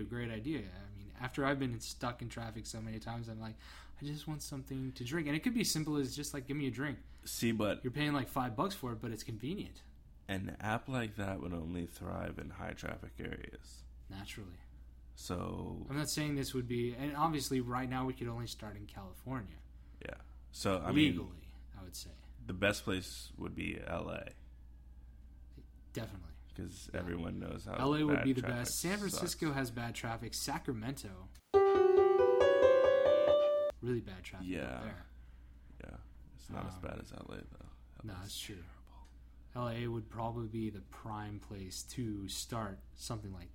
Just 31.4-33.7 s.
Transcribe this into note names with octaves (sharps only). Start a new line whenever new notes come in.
G4
F#4
G4
B4
C#5
C5
C#5
D5
D5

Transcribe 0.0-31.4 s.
a great idea. I mean, after I've been stuck in traffic so many times, I'm like, I just want something to drink, and it could be simple as just like give me a drink. See, but You're paying like five bucks for it, but it's convenient. an app like that would only thrive in high traffic areas. Naturally, So I'm not saying this would be, and obviously, right now we could only start in California yeah, so I mean, legally. I would say the best place would be LA definitely. Because everyone knows how. LA would be the best. San Francisco sucks. has bad traffic. Sacramento,